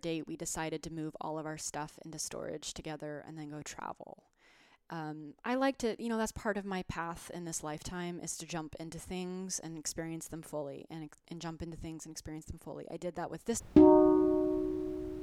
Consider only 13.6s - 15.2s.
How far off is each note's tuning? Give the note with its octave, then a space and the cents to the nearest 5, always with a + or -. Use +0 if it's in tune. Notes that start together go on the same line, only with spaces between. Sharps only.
D#4 -20 F#4 +0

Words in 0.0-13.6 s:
date, we decided to move all of our stuff into storage together and then go travel. Um, I like to, you know, that's part of my path in this lifetime is to jump into things and experience them fully and, and jump into things and experience them fully. I did that with this